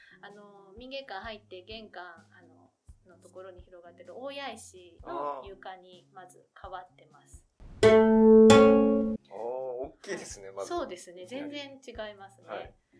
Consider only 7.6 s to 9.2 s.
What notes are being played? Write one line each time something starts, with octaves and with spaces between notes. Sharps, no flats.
A3
C#4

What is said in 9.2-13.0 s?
おー、大きいですね、まず。そうですね全然違いますね、はい。